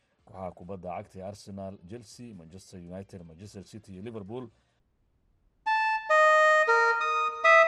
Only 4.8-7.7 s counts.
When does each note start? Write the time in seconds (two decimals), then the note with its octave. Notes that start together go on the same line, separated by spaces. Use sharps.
5.66 A5
6.10 D#5
6.68 A#4
7.01 D#6
7.44 E5 D#6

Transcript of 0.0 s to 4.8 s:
Kooxaha kubadda cagta ee arsenal chelsea manchester united manchester city iyo liverpool